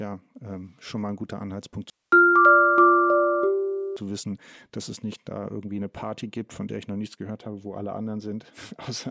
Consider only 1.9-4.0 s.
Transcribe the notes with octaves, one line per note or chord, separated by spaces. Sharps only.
F4 F6
D6
D5 F6
F4 D6
D5
G4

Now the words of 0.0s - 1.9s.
ja ähm, schon mal ein guter Anhaltspunkt